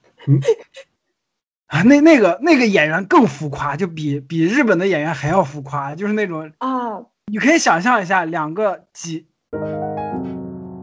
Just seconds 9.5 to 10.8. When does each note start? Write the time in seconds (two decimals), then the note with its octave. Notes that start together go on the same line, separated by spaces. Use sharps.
9.53 G#2 D#3 G#3 A#4
9.62 D#5
9.73 F5
9.82 F#5
9.97 G#5
10.11 F2 C3 F#3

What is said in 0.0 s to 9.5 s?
嗯，啊，那那个那个演员更浮夸，就比比日本的演员还要浮夸，就是那种啊，你可以想象一下，两个几，